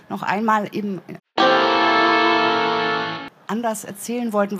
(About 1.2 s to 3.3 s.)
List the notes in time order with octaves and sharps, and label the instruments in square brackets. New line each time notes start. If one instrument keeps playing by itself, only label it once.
[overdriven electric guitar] E3 C#4 [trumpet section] A#3 A4 [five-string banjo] C4 G4 B5 [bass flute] E4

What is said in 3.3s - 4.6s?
anders erzählen wollten?